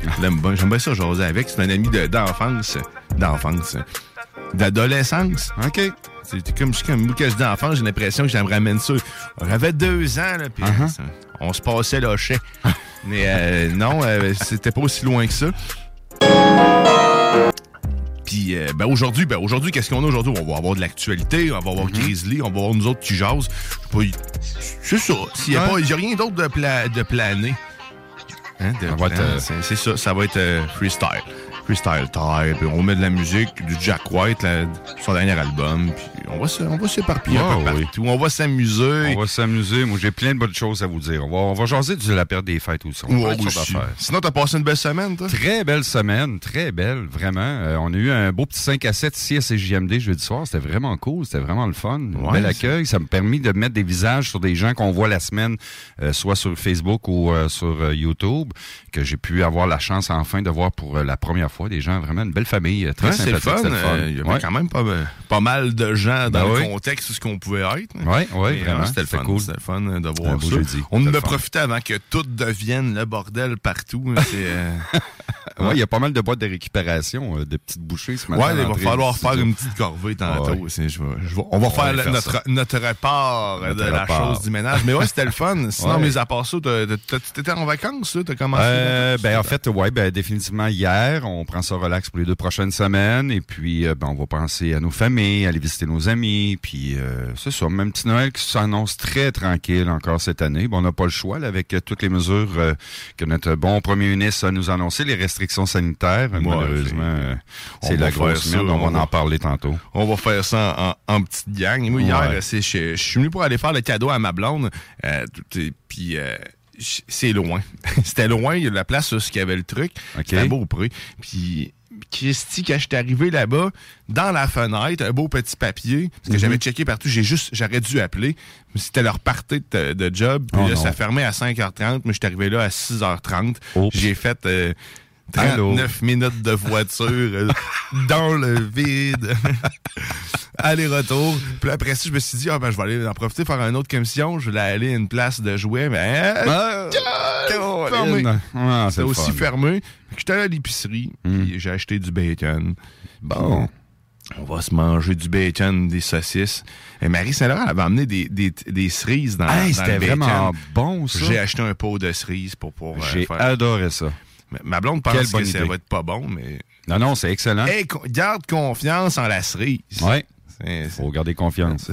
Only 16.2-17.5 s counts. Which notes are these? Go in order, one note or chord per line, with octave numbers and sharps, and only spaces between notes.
G#2 C#3 E3 F#3 C#5
B3 F5 G5
A#3 F4 B4 D#5 E5
G2 A#2 F#3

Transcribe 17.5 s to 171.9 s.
Puis euh, ben aujourd'hui, ben aujourd'hui, qu'est-ce qu'on a aujourd'hui? On va avoir de l'actualité, on va avoir Grizzly, on va avoir nous autres qui jasent. C'est ça. S'il y a Ouais. a rien d'autre de, pla- de plané. Hein, de- euh, c'est c'est ça, ça va être euh, freestyle. Freestyle type. On met de la musique, du Jack White, son dernier album. Puis on va se- on va s'éparpiller un Ah, peu oui. partout. On va s'amuser. On va s'amuser. Moi, j'ai plein de bonnes choses à vous dire. On va, on va jaser de la période des fêtes aussi. On choses aussi. Sinon, t'as passé une belle semaine, toi? Très belle semaine, très belle, vraiment. Euh, on a eu un beau petit 5 à 7 ici à CJMD jeudi soir. C'était vraiment cool, c'était vraiment le fun. Un Ouais, bel accueil. Ça me permis de mettre des visages sur des gens qu'on voit la semaine, euh, soit sur Facebook ou euh, sur YouTube, que j'ai pu avoir la chance enfin de voir pour la première fois. Des gens, vraiment une belle famille, euh, très Ouais, le sympathique. fun. Euh, Il y avait Ouais. quand même pas, pas mal de gens dans Ben le oui. contexte de ce qu'on pouvait être. Ouais, ouais, Mais, vraiment, euh, C'était le fun. cool. C'était le fun euh, de voir ça. jeudi. On en le a profité avant que tout devienne le bordel partout. hein. Euh, Ouais, il y a pas mal de boîtes de récupération, euh, de petites bouchées ce matin. Ouais, il va falloir faire une petite corvée tantôt. Ouais. Je vais- je vais- on va On faire, va la- faire notre, notre report Notre de la chose du ménage. Mais ouais, c'était le fun. Sinon, Ouais. mais à part ça, t'étais en vacances? T'as commencé? Euh, ben en fait, ouais, ben définitivement hier, on prend ça relax pour les deux prochaines semaines, et puis euh, ben on va penser à nos familles, aller visiter nos amis, puis euh, c'est ça, même petit Noël qui s'annonce très tranquille encore cette année. Bon, on n'a pas le choix là, avec euh, toutes les mesures que notre bon premier ministre a nous annoncé, les restrictions sanitaires. Malheureusement, euh, on c'est la grosse merde. On, on va en parler tantôt. On va faire ça en, en petite gang. Moi, Ouais. hier, je, suis venu pour aller faire le cadeau à ma blonde. Euh, puis euh, c'est loin. C'était loin. Il y a la place où il y avait le truc. C'était à Beaupré. Puis Christy, quand j'étais arrivé là-bas, dans la fenêtre, un beau petit papier, parce que Mhm. j'avais checké partout, j'ai juste, j'aurais dû appeler. Mais C'était leur partie de, de job. Puis Oh là, ça fermait à 5h30. Moi, j'étais arrivé là à 6h30. Oups. J'ai fait euh? 39 minutes de voiture euh, dans le vide. Aller-retour. Puis après ça, je me suis dit, ah ben, je vais aller en profiter, faire une autre commission. Je voulais aller à une place de jouets, mais hein, fermé. Ah, c'est C'était aussi fun. fermé. J'étais allé à l'épicerie, puis j'ai acheté du bacon. Bon. On va se manger du bacon, des saucisses. Et Marie Saint-Laurent avait amené des, des, des cerises dans, Hey, dans c'était le bacon. vraiment bon, ça. J'ai acheté un pot de cerises pour pouvoir euh, J'ai faire. adoré ça. Ma blonde pense Quelle que ça va être pas bon, mais... Non, non, c'est excellent. Hey, garde confiance en la cerise. Ouais. Faut garder confiance.